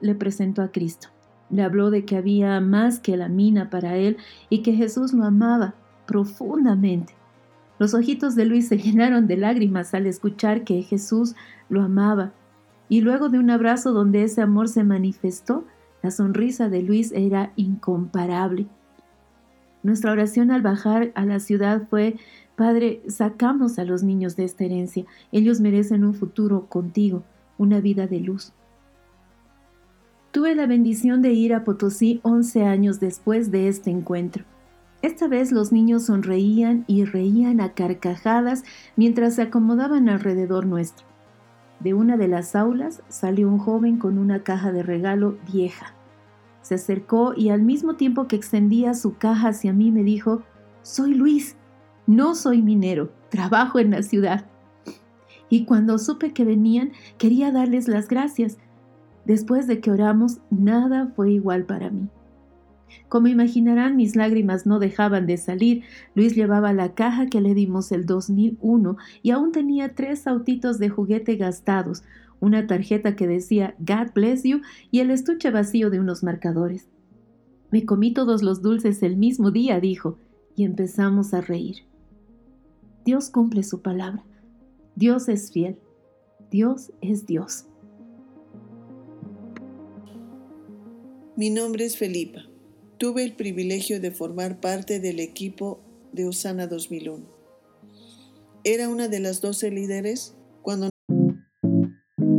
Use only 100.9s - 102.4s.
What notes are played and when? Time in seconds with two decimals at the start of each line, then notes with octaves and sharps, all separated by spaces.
101.09 C#3 E3 G3 C4 F4
101.63 A2 F3 A3 C#4 E4
102.18 D#3 G#3 B3 D#4